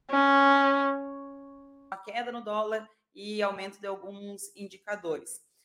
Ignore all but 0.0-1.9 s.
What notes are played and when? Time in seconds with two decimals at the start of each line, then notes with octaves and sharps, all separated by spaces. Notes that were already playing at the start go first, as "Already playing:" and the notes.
0.11 C#4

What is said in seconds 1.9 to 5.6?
à queda no dólar e aumento de alguns indicadores.